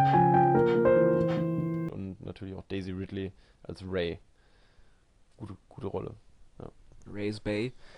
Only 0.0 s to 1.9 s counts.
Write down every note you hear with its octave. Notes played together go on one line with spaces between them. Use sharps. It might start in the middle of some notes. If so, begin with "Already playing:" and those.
Already playing: C#3 G5
F3 G#5
F3 G5
A#3 A#4
A#3
C5
E3
E3
E3
E3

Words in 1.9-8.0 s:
Und natürlich auch Daisy Ridley als Ray. Gute, gute Rolle. Race Bay.